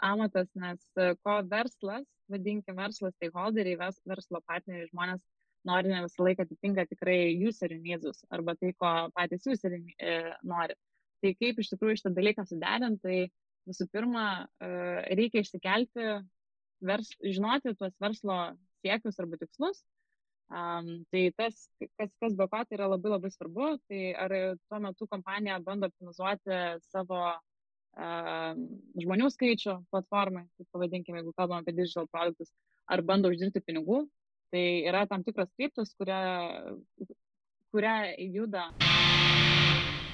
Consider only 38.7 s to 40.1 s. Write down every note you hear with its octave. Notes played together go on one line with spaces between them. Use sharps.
D2 F3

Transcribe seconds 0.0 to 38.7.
amatas, nes e, ko verslas, vadinkime verslo stakeholderiai, verslo partneriai, žmonės nori ne visą laiką atitinka tikrai userių needsus arba tai, ko patys useriai e, nori. Tai kaip iš tikrųjų šitą dalyką suderinti, tai visų pirma, e, reikia išsikelti, vers, žinoti tuos verslo siekius arba tikslus. Um, tai tas, kas, kas be ko, tai yra labai labai svarbu. Tai ar tuo metu kompanija bando optimizuoti savo uh, žmonių skaičių platformai, taip pavadinkime, jeigu kalbame apie digital produktus, ar bando uždirbti pinigų, tai yra tam tikros kryptis, kuria, kuria juda